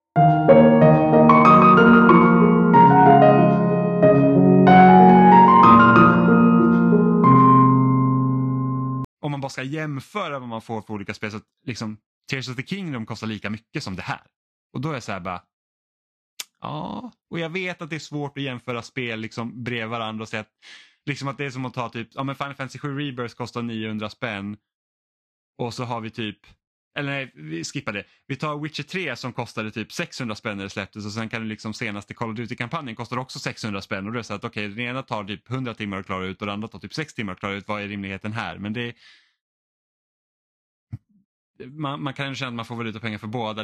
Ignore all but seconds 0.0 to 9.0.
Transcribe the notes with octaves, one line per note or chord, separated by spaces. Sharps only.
D#3 F5
A#3 C#5
D#3 D#5
A#3 D#5
C#6
F#3 D#6
D#6
A#3 F6
D#6
F3 C#6
G#3
C#3 A#5
F#5
G#3 F5
D#5
F3
G#3
C#3 D#5
F#3
F#3 F#5
G#5
A#3
G#5
G#3 A#5
C6
A#2 D#6
F6
F3 D#6
A#3
F3
G#3
C3 C6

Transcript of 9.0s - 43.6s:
om man bara ska jämföra vad man får för olika spel så att liksom Tears of the Kingdom kostar lika mycket som det här. Och då är jag så här bara, ja, och jag vet att det är svårt att jämföra spel liksom bredvid varandra och säga att, liksom att det är som att ta typ, ja men Final Fantasy 7 Rebirth kostar 900 spänn och så har vi typ eller nej, vi skippar det. Vi tar Witcher 3 som kostade typ 600 spänn när det släpptes och sen kan det liksom senaste Call of Duty-kampanjen kostar också 600 spänn och då är det så att okej, okay, den ena tar typ 100 timmar att klara ut och den andra tar typ 6 timmar att klara ut. Vad är rimligheten här? Men det man, man kan känna att man får valuta pengar för båda.